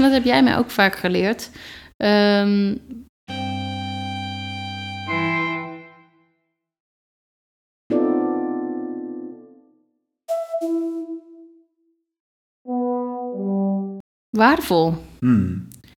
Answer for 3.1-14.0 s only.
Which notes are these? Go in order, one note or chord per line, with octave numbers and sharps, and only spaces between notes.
G2 C4 G5
E3 C6
B3 C4 D#4 F4 A4 D5
E5
E4
B3
G3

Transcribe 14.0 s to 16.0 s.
waardevol. Hmm.